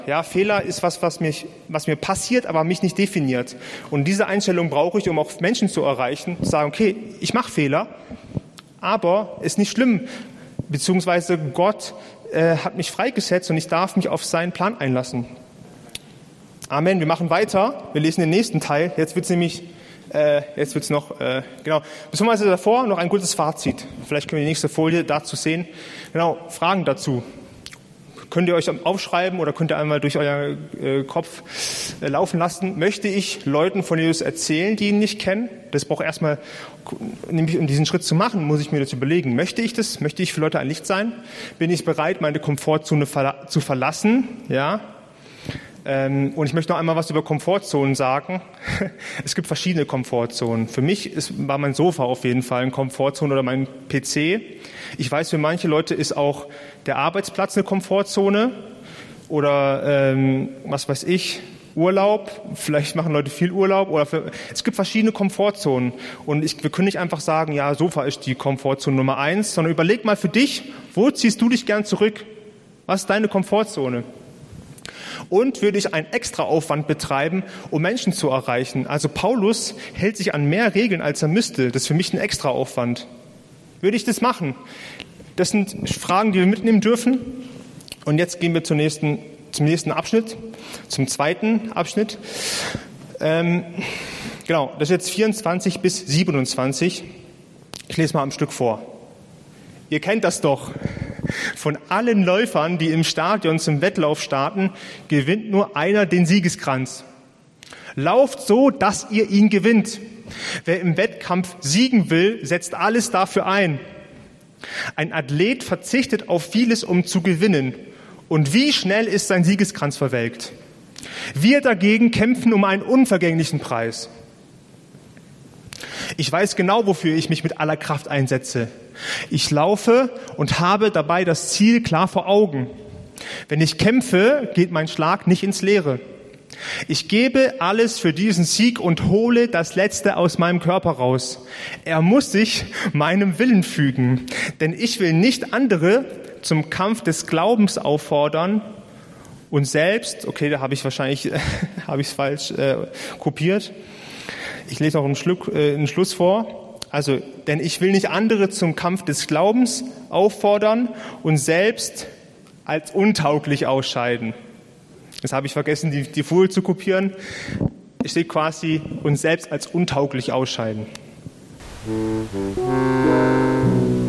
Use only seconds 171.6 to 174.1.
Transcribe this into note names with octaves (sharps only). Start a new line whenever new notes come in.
A2
G2
C3 F#4
D#4 A4 B4
B2 F#3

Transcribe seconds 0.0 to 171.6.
Ja, Fehler ist was, was, mich, was mir passiert, aber mich nicht definiert. Und diese Einstellung brauche ich, um auch Menschen zu erreichen. Zu sagen, okay, ich mache Fehler, aber ist nicht schlimm. Beziehungsweise Gott äh, hat mich freigesetzt und ich darf mich auf seinen Plan einlassen. Amen. Wir machen weiter. Wir lesen den nächsten Teil. Jetzt wird es nämlich äh, jetzt wird's noch, äh, genau, beziehungsweise davor noch ein kurzes Fazit. Vielleicht können wir die nächste Folie dazu sehen. Genau, Fragen dazu. Könnt ihr euch aufschreiben oder könnt ihr einmal durch euer äh, Kopf äh, laufen lassen? Möchte ich Leuten von Jesus erzählen, die ihn nicht kennen? Das braucht erstmal, nämlich um diesen Schritt zu machen, muss ich mir das überlegen. Möchte ich das? Möchte ich für Leute ein Licht sein? Bin ich bereit, meine Komfortzone verla zu verlassen? Ja, und ich möchte noch einmal was über Komfortzonen sagen. Es gibt verschiedene Komfortzonen. Für mich war mein Sofa auf jeden Fall eine Komfortzone oder mein PC. Ich weiß, für manche Leute ist auch der Arbeitsplatz eine Komfortzone oder ähm, was weiß ich, Urlaub. Vielleicht machen Leute viel Urlaub oder für, es gibt verschiedene Komfortzonen. Und ich, wir können nicht einfach sagen, ja, Sofa ist die Komfortzone Nummer eins, sondern überleg mal für dich, wo ziehst du dich gern zurück? Was ist deine Komfortzone? Und würde ich einen extra Aufwand betreiben, um Menschen zu erreichen. Also Paulus hält sich an mehr Regeln, als er müsste. Das ist für mich ein extra Aufwand. Würde ich das machen? Das sind Fragen, die wir mitnehmen dürfen. Und jetzt gehen wir zum nächsten, zum nächsten Abschnitt, zum zweiten Abschnitt. Ähm, genau, das ist jetzt 24 bis 27. Ich lese mal am Stück vor. Ihr kennt das doch. Von allen Läufern, die im Stadion zum Wettlauf starten, gewinnt nur einer den Siegeskranz. Lauft so, dass ihr ihn gewinnt. Wer im Wettkampf siegen will, setzt alles dafür ein. Ein Athlet verzichtet auf vieles, um zu gewinnen. Und wie schnell ist sein Siegeskranz verwelkt? Wir dagegen kämpfen um einen unvergänglichen Preis. Ich weiß genau, wofür ich mich mit aller Kraft einsetze. Ich laufe und habe dabei das Ziel klar vor Augen. Wenn ich kämpfe, geht mein Schlag nicht ins Leere. Ich gebe alles für diesen Sieg und hole das Letzte aus meinem Körper raus. Er muss sich meinem Willen fügen, denn ich will nicht andere zum Kampf des Glaubens auffordern und selbst, okay, da habe ich wahrscheinlich, habe ich es falsch äh, kopiert. Ich lese noch einen, Schluck, äh, einen Schluss vor. Also, denn ich will nicht andere zum Kampf des Glaubens auffordern und selbst als untauglich ausscheiden. Das habe ich vergessen, die, die Folie zu kopieren. Es steht quasi uns selbst als untauglich ausscheiden.